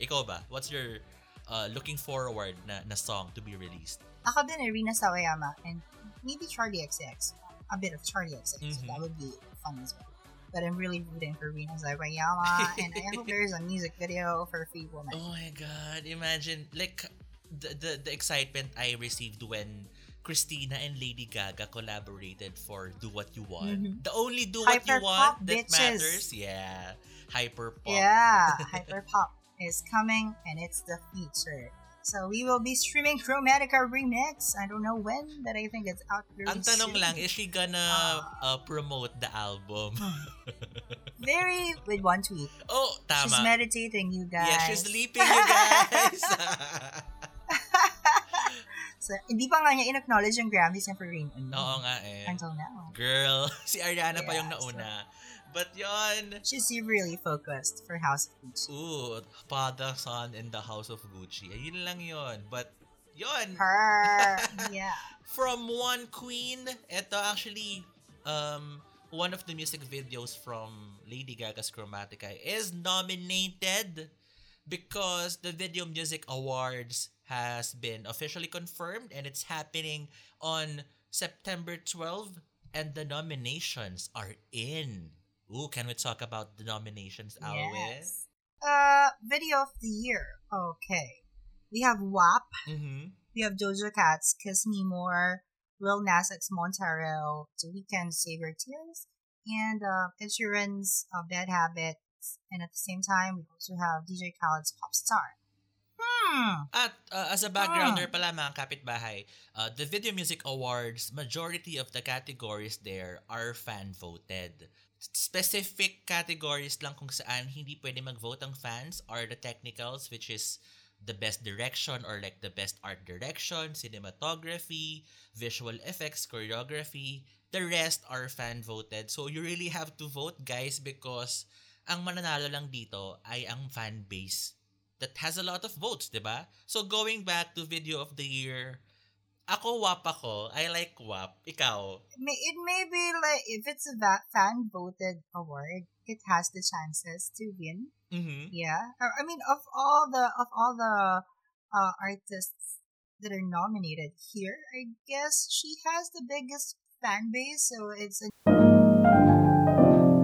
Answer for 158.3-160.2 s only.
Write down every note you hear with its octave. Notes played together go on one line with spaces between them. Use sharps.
G#2 F3 A#3 D#4 D#5
F5
G2 D3 F3 G5
G#5
G5
D#5
C3 F3 C4 D#4 D5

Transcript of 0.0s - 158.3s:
Ikaw ba? What's your uh, looking forward na, na song to be released? Ako din Irina Sawayama and maybe Charli XCX. A bit of Charli XCX. So Mhm. that would be fun as well. But I'm really rooting for Rina Sawayama and I hope there's a music video for Free Woman. Oh my god, imagine like the the, the excitement I received when Christina and Lady Gaga collaborated for Do What You Want. Mhm. The only Do What You Want pop, that bitches. matters. Yeah. Hyper pop. Yeah, Hyperpop is coming and it's the feature. So we will be streaming Chromatica Remix. I don't know when, but I think it's out very Ang tanong soon. lang, is she gonna uh, promote the album? Very with one tweet. oh, tama. She's meditating, you guys. yeah, she's sleeping, you guys. So, hindi pa nga niya in-acknowledge yung Grammys niya for Rain on Me. Oo nga eh. Until now. Girl, si Ariana pa yung Yeah, nauna. But yon, She's really focused for House of Gucci. ooh, Father, Son, and the House of Gucci. Ayun lang yon. But, yon, Her. yeah. from one queen, ito actually, um, one of the music videos from Lady Gaga's Chromatica is nominated because the Video Music Awards has been officially confirmed and it's happening on September 12 and the nominations are in. Ooh, can we talk about the nominations? Yes. Uh, video of the year. Okay. We have WAP. Mm-hmm. We have Doja Cat's Kiss Me More. Lil Nas X Montero, The Weeknd Save Your Tears. And uh, Ed Sheeran's uh, Bad Habits. And at the same time, we also have DJ Khaled's Pop Star. Hmm. At uh, as a backgrounder pala mga kapitbahay, uh, the Video Music Awards, majority of the categories there are fan voted. Specific categories lang kung saan hindi pwede mag-vote ang fans are the technicals which is the best direction or like the best art direction, cinematography, visual effects, choreography. The rest are fan voted. So you really have to vote guys because ang mananalo lang dito ay ang fan base that has a lot of votes, 'di ba? So going back to video of the year, ako WAP ako. I like WAP. Ikaw? It may, it may be like, if it's a va- fan voted award, it has the chances to win. Mhm. Yeah. I mean, of all the, of all the uh, artists that are nominated here, I guess she has the biggest fan base, so it's a